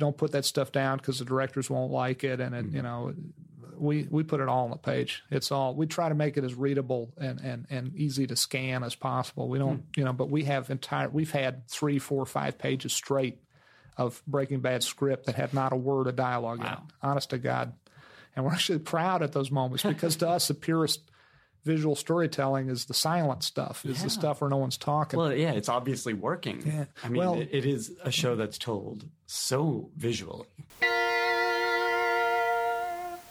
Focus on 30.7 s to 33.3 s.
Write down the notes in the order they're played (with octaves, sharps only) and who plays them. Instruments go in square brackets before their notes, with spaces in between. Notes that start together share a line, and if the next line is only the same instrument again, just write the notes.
[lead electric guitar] F4 [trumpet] A#4 [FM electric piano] B6